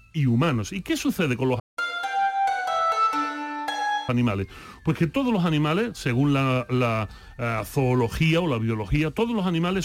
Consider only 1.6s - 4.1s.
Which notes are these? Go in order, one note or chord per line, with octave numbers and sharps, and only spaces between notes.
F5
G5
F#5
E5
A4
D4
G#5